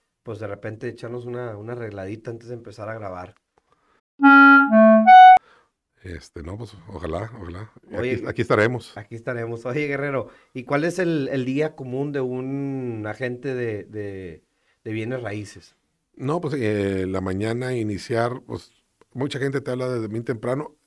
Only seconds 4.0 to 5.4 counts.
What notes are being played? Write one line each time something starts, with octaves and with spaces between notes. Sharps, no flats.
C#4
A3
F#5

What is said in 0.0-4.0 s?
pues de repente echarnos una, una arregladita antes de empezar a grabar